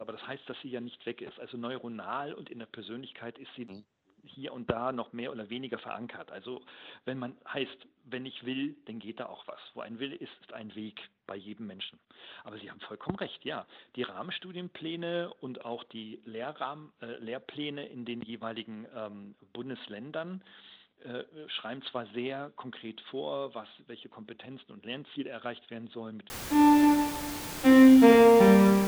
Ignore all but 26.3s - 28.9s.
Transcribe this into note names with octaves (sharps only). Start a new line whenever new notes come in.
D4
C4
A#3
G3